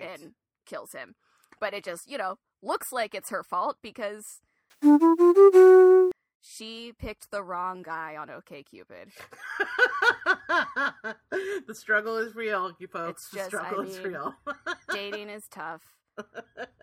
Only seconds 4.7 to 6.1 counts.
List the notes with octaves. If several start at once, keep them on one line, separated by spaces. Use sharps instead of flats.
D4
E4
F4
G4
F#4